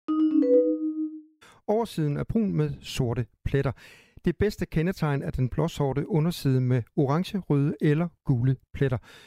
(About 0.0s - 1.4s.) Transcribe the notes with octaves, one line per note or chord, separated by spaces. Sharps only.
D#4
D#4
C#4
B4
D#4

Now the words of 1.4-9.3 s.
Oversiden er brun med sorte pletter. Det bedste kendetegn er den blåsorte underside med orange, røde eller gule pletter.